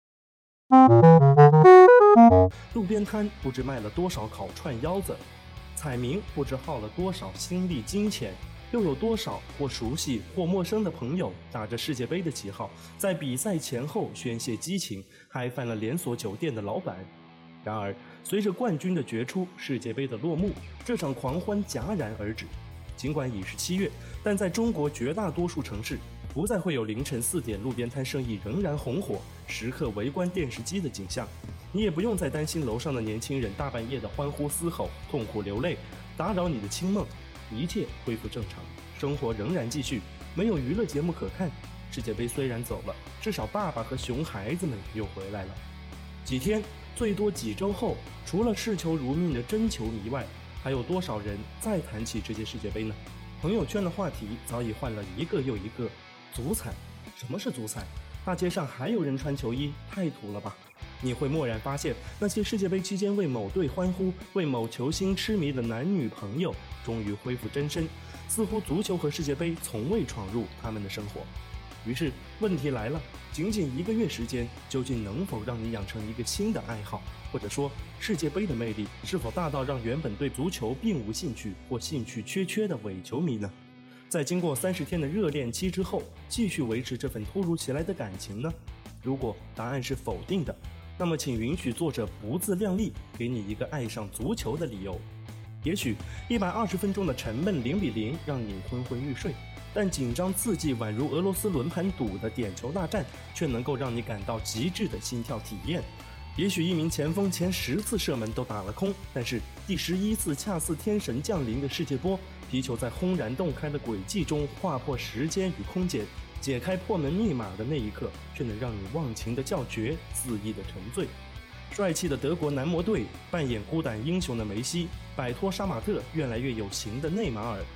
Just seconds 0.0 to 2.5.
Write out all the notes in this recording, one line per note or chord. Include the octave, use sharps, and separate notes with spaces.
C4
A#2
E3
C#3
D3
D#3
F#4
B4
G#4
A#3
F#2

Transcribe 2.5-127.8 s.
路边摊不知卖了多少烤串腰子。彩民不知耗了多少心力金钱，又有多少或熟悉或陌生的朋友打着世界杯的旗号，在比赛前后宣泄激情，嗨翻了连锁酒店的老板。然而，随着冠军的决出，世界杯的落幕，这场狂欢戛然而止。尽管已是七月，但在中国绝大多数城市，不再会有凌晨四点路边摊生意仍然红火，时刻围观电视机的景象。你也不用再担心楼上的年轻人大半夜的欢呼嘶吼、痛苦流泪，打扰你的清梦。一切恢复正常，生活仍然继续。没有娱乐节目可看，世界杯虽然走了，至少爸爸和熊孩子们又回来了。几天，最多几周后，除了视球如命的真球迷外，还有多少人再谈起这届世界杯呢？朋友圈的话题早已换了一个又一个。足彩？什么是足彩？大街上还有人穿球衣，太土了吧！你会蓦然发现，那些世界杯期间为某队欢呼、为某球星痴迷的男女朋友，终于恢复真身，似乎足球和世界杯从未闯入他们的生活。于是问题来了：仅仅一个月时间，究竟能否让你养成一个新的爱好？或者说，世界杯的魅力是否大到让原本对足球并无兴趣或兴趣缺缺的伪球迷呢？在经过三十天的热恋期之后，继续维持这份突如其来的感情呢？如果答案是否定的，那么请允许作者不自量力，给你一个爱上足球的理由。也许一百二十分钟的沉闷零比零让你昏昏欲睡，但紧张刺激宛如俄罗斯轮盘赌的点球大战，却能够让你感到极致的心跳体验。也许一名前锋前十次射门都打了空，但是第十一次恰似天神降临的世界波，皮球在轰然洞开的轨迹中划破时间与空间，解开破门密码的那一刻，却能让你忘情的叫绝，肆意的沉醉。帅气的德国男模队扮演孤胆英雄的梅西，摆脱杀马特越来越有型的内马尔，